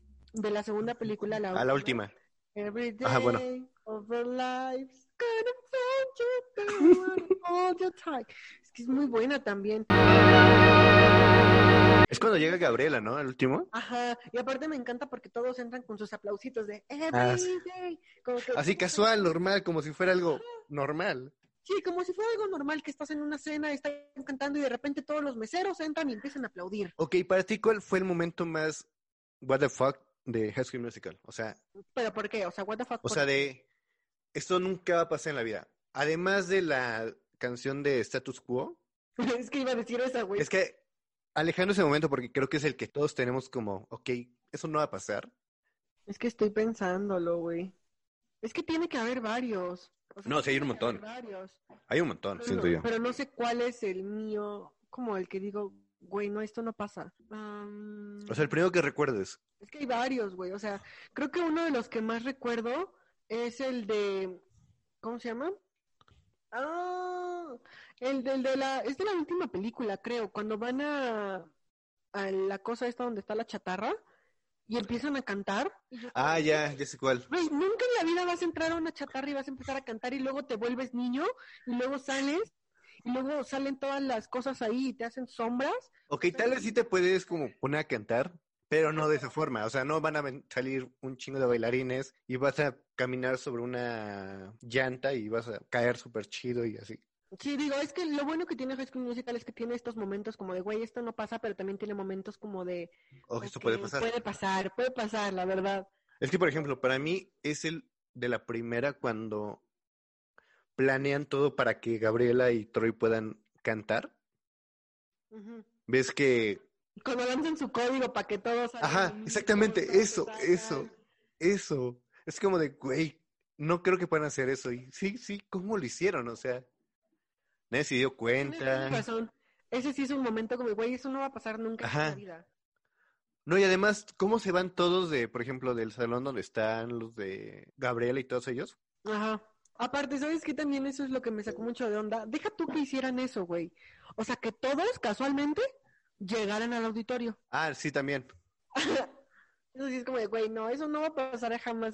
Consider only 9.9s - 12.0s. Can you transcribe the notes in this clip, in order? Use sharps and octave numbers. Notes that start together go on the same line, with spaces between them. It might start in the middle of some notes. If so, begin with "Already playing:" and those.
Already playing: G#2 F#3 A#3 D#4
E5
F#5
D#5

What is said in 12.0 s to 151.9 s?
Es cuando llega Gabriela, ¿no? El último. Ajá, y aparte me encanta porque todos entran con sus aplausitos de ah, Así casual, normal, como si fuera algo normal. Sí, como si fuera algo normal que estás en una cena, están cantando y de repente todos los meseros entran y empiezan a aplaudir. Ok, para ti, ¿cuál fue el momento más what the fuck de High School Musical? O sea... ¿Pero por qué? O sea, what the fuck. O sea, de... Esto nunca va a pasar en la vida. Además de la canción de Status Quo. es que iba a decir esa, güey. Es que alejando ese momento porque creo que es el que todos tenemos como, ok, eso no va a pasar. Es que estoy pensándolo, güey. Es que tiene que haber varios. no, sí, hay un montón. Hay un montón, siento yo. Pero no sé cuál es el mío, como el que digo, güey, no, esto no pasa. o sea, el primero que recuerdes. Es que hay varios, güey. O sea, creo que uno de los que más recuerdo es el de, ¿cómo se llama? Ah, el del de la, es de la última película, creo, cuando van a, a la cosa esta donde está la chatarra y empiezan a cantar. ah, ya, ya sé cuál. nunca en la vida vas a entrar a una chatarra y vas a empezar a cantar y luego te vuelves niño y luego sales y luego salen todas las cosas ahí y te hacen sombras. Ok, tal vez sí te puedes como poner a cantar, pero no de esa forma, o sea, no van a salir un chingo de bailarines y vas a caminar sobre una llanta y vas a caer súper chido y así. Sí, digo, es que lo bueno que tiene High School Musical es que tiene estos momentos como de, güey, esto no pasa, pero también tiene momentos como de... Oh, esto puede pasar. Puede pasar, puede pasar, la verdad. Es que, por ejemplo, para mí es el de la primera cuando planean todo para que Gabriela y Troy puedan cantar. Ves que cuando lancen su código para que todos... Ajá, exactamente, eso, eso, eso. Es como de, güey, no creo que puedan hacer eso. Y sí, sí, ¿cómo lo hicieron? O sea, nadie se dio cuenta. razón. Ese sí es un momento como, güey, eso no va a pasar nunca en la vida. No, y además, ¿cómo se van todos de, por ejemplo, del salón donde están los de Gabriela y todos ellos? Ajá. Aparte, ¿sabes qué? También eso es lo que me sacó mucho de onda. Deja tú que hicieran eso, güey. O sea, que todos casualmente llegaran al auditorio. Ah, sí, también. eso sí es como de, güey, no, eso no va a pasar jamás.